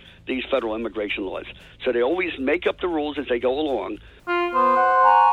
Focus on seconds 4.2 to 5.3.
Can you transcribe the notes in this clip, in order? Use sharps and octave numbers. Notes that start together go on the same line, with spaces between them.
F4
B3 C5
F#5
G#5 A#5 C#6